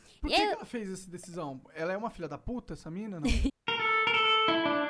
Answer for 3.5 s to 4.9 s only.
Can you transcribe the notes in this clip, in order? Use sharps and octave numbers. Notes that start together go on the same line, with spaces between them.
A#4
A4
A#4
A4
E4
D4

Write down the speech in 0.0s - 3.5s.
Por que, aí- que ela fez essa decisão? Ela é uma filha da puta, essa mina? Não?